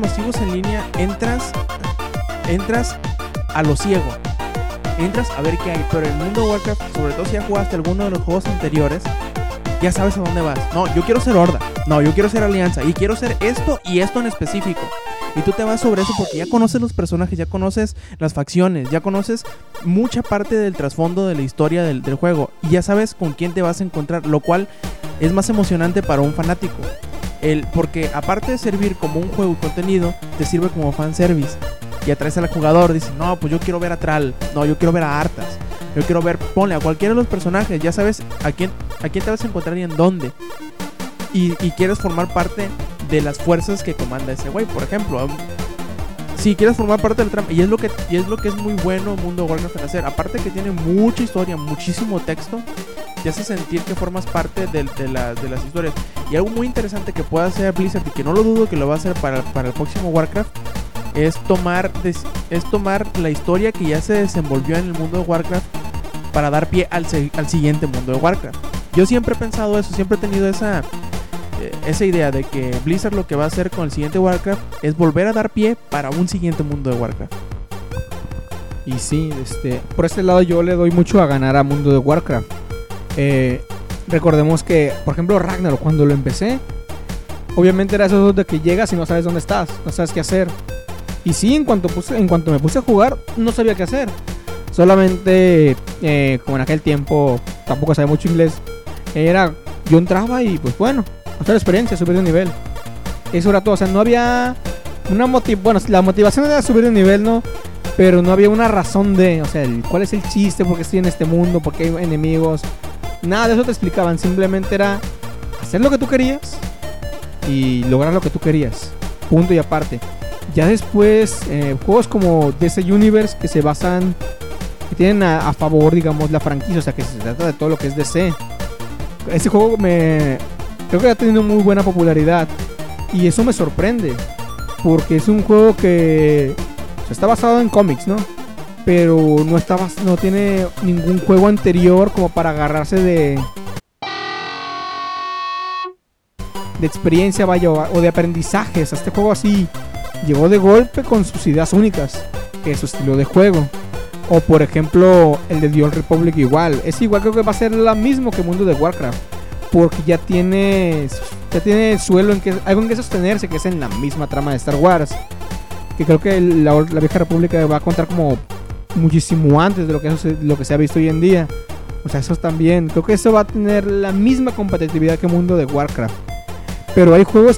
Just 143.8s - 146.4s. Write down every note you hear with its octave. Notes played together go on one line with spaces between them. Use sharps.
F#4 G5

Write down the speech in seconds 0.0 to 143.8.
masivos en línea entras, entras a lo ciego. Entras a ver qué hay, pero el mundo de Warcraft, sobre todo si ya jugaste alguno de los juegos anteriores, ya sabes a dónde vas. No, yo quiero ser Horda. No, yo quiero ser Alianza. Y quiero ser esto y esto en específico. Y tú te vas sobre eso porque ya conoces los personajes, ya conoces las facciones, ya conoces mucha parte del trasfondo de la historia del, del juego. Y ya sabes con quién te vas a encontrar, lo cual es más emocionante para un fanático. El, porque aparte de servir como un juego y contenido, te sirve como fanservice. Y atraes al jugador, dice, no, pues yo quiero ver a Tral, no, yo quiero ver a Artas, yo quiero ver, ponle a cualquiera de los personajes, ya sabes a quién, a quién te vas a encontrar y en dónde. Y, y quieres formar parte de las fuerzas que comanda ese güey, por ejemplo. Si quieres formar parte del trama, y es lo que, y es lo que es muy bueno Mundo de Warcraft en hacer, aparte que tiene mucha historia, muchísimo texto, te hace sentir que formas parte del- de, la- de las historias. Y algo muy interesante que puede hacer Blizzard, y que no lo dudo que lo va a hacer para, para el próximo Warcraft, es tomar, es tomar la historia que ya se desenvolvió en el mundo de Warcraft para dar pie al, al siguiente mundo de Warcraft. Yo siempre he pensado eso, siempre he tenido esa, eh, esa idea de que Blizzard lo que va a hacer con el siguiente Warcraft es volver a dar pie para un siguiente mundo de Warcraft. Y sí, este, por este lado yo le doy mucho a ganar a Mundo de Warcraft. Eh, recordemos que, por ejemplo, Ragnarok, cuando lo empecé, obviamente era eso de que llegas y no sabes dónde estás, no sabes qué hacer. Y sí, en cuanto, puse, en cuanto me puse a jugar, no sabía qué hacer. Solamente, eh, como en aquel tiempo tampoco sabía mucho inglés, era, yo entraba y pues bueno, hacer experiencia, subir de nivel. Eso era todo, o sea, no había una motivación, bueno, la motivación era subir de nivel, ¿no? Pero no había una razón de, o sea, cuál es el chiste, por qué estoy en este mundo, por qué hay enemigos. Nada de eso te explicaban, simplemente era hacer lo que tú querías y lograr lo que tú querías. Punto y aparte. Ya después, eh, juegos como DC Universe que se basan, que tienen a, favor, digamos, la franquicia, o sea, que se trata de todo lo que es DC. Ese juego me. Creo que ha tenido muy buena popularidad y eso me sorprende, porque es un juego que está basado en cómics, ¿no? Pero no, no tiene ningún juego anterior como para agarrarse de,